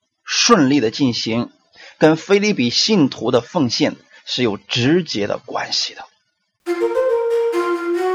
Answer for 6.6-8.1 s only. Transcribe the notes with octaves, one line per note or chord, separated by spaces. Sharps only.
F4
A#4
C5
A#4
A#4
F4
F4
F#4